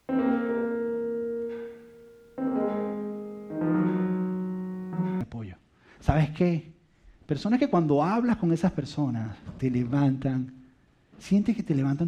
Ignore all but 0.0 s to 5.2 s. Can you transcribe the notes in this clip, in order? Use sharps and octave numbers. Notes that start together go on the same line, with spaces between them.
C4
A#3
A#3
C4
A#3
G#3
D#3
F3
F#3
F#3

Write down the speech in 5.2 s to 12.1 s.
apoyo. ¿Sabes qué? Personas que cuando hablas con esas personas te levantan Sientes que te levantan